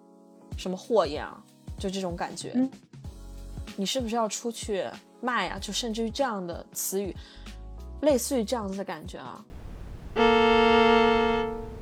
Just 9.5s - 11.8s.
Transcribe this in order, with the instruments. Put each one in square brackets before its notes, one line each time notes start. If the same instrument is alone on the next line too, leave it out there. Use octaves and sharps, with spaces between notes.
[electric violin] A#3 A4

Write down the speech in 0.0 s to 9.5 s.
什么货一样，就这种感觉。嗯你是不是要出去卖呀、就甚至于这样的词语，类似于这样子的感觉啊。